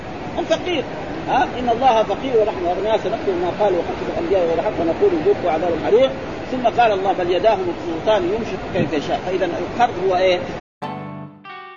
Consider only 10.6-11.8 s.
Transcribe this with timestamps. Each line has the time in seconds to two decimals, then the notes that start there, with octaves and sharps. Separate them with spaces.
10.82 D2 G2 G#3 A3 B3 A4
11.45 F#4 G4